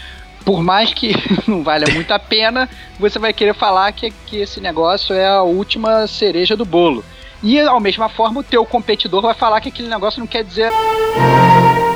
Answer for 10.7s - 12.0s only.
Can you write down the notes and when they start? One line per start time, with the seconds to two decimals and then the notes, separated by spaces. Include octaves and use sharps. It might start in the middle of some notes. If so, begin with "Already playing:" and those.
Already playing: A4
11.16 C3 F3 A3 C4 D#4 A#4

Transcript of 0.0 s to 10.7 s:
por mais que não valha muito a pena, você vai querer falar que, que esse negócio é a última cereja do bolo. E, ao mesma forma, o teu competidor vai falar que aquele negócio não quer dizer